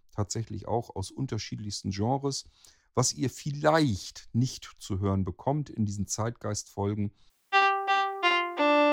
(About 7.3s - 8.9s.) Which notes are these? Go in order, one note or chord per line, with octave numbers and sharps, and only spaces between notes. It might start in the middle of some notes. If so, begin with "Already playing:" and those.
G4
G4
F4
D4